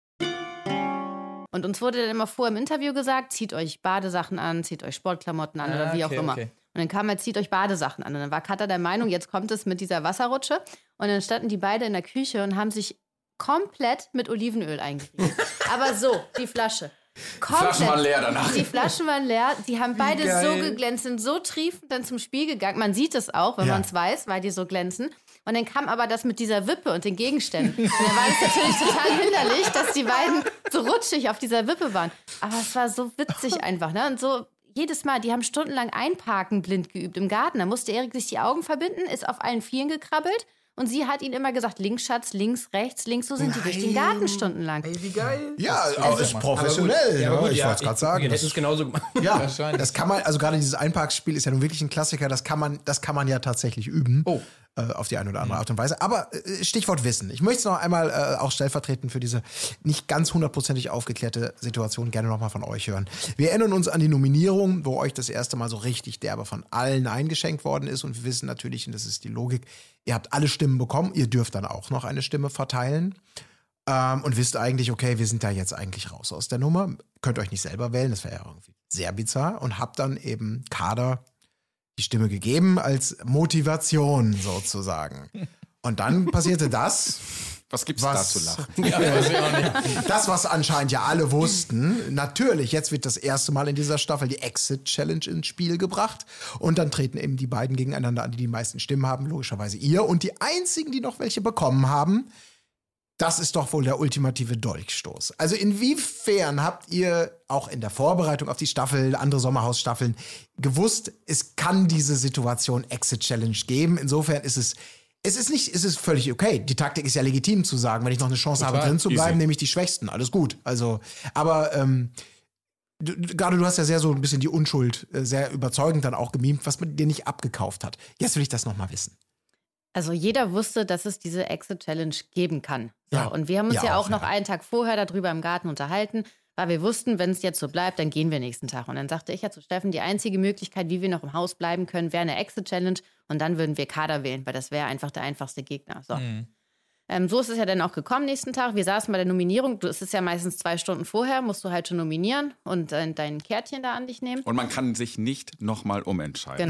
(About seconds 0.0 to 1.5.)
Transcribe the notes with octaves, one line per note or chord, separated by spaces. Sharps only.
F4 F#5 D6
G3 C#4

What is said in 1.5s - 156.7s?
Und uns wurde dann immer vor im Interview gesagt, zieht euch Badesachen an, zieht euch Sportklamotten an Ah, oder wie okay, auch immer. okay. Und dann kam er, zieht euch Badesachen an. Und dann war Katha der Meinung, jetzt kommt es mit dieser Wasserrutsche. Und dann standen die beide in der Küche und haben sich komplett mit Olivenöl eingerieben. Aber so, die Flasche. Komplett. Flaschen waren leer danach. Die Flaschen waren leer. Die haben beide geil. so geglänzt, sind so triefend dann zum Spiel gegangen. Man sieht es auch, wenn Ja. man es weiß, weil die so glänzen. Und dann kam aber das mit dieser Wippe und den Gegenständen. Und dann war es natürlich total hinderlich, dass die beiden so rutschig auf dieser Wippe waren. Aber es war so witzig einfach, ne? Und so jedes Mal, die haben stundenlang Einparken blind geübt im Garten. Da musste Erik sich die Augen verbinden, ist auf allen Vieren gekrabbelt. Und sie hat ihn immer gesagt, links Schatz, links, rechts, links. So sind die durch den Garten stundenlang. Wie geil. Ja, aber ist professionell. Ja, ne? aber gut, ich ja, wollte es gerade sagen. Das- es genauso gemacht. Ja, Wahrscheinlich. das kann man, also gerade dieses Einparkspiel ist ja nun wirklich ein Klassiker, das kann man, das kann man ja tatsächlich üben. Oh. Äh, auf die eine oder andere Art und Weise. Aber äh, Stichwort Wissen. Ich möchte es noch einmal äh, auch stellvertretend für diese nicht ganz hundertprozentig aufgeklärte Situation gerne nochmal von euch hören. Wir erinnern uns an die Nominierung, wo euch das erste Mal so richtig derbe von allen eingeschenkt worden ist. Und wir wissen natürlich, und das ist die Logik, ihr habt alle Stimmen bekommen, ihr dürft dann auch noch eine Stimme verteilen. Ähm, und wisst eigentlich, okay, wir sind da jetzt eigentlich raus aus der Nummer. Könnt euch nicht selber wählen, das wäre ja irgendwie sehr bizarr. Und habt dann eben Kader die Stimme gegeben als Motivation sozusagen. Und dann passierte das, Was gibt's da was, zu lachen? Ja, das, was anscheinend ja alle wussten. Natürlich, jetzt wird das erste Mal in dieser Staffel die Exit Challenge ins Spiel gebracht. Und dann treten eben die beiden gegeneinander an, die die meisten Stimmen haben, logischerweise ihr. Und die einzigen, die noch welche bekommen haben, das ist doch wohl der ultimative Dolchstoß. Also inwiefern habt ihr auch in der Vorbereitung auf die Staffel, andere Sommerhausstaffeln, gewusst, es kann diese Situation Exit Challenge geben? Insofern ist es, es ist nicht, es ist völlig okay. Die Taktik ist ja legitim zu sagen, wenn ich noch eine Chance habe, Total. drin zu bleiben, Easy. nehme ich die Schwächsten. Alles gut. Also, aber ähm, du, gerade du hast ja sehr so ein bisschen die Unschuld äh, sehr überzeugend dann auch gemimt, was man dir nicht abgekauft hat. Jetzt will ich das noch mal wissen. Also jeder wusste, dass es diese Exit-Challenge geben kann. So, Ja. und wir haben uns Ja, ja, auch, noch ja. einen Tag vorher darüber im Garten unterhalten, weil wir wussten, wenn es jetzt so bleibt, dann gehen wir nächsten Tag. Und dann sagte ich ja zu Steffen, die einzige Möglichkeit, wie wir noch im Haus bleiben können, wäre eine Exit-Challenge und dann würden wir Kader wählen, weil das wäre einfach der einfachste Gegner. So. Ähm, so ist es ja dann auch gekommen nächsten Tag. Wir saßen bei der Nominierung. Du, es ist ja meistens zwei Stunden vorher, musst du halt schon nominieren und äh, dein Kärtchen da an dich nehmen. Und man kann sich nicht nochmal umentscheiden.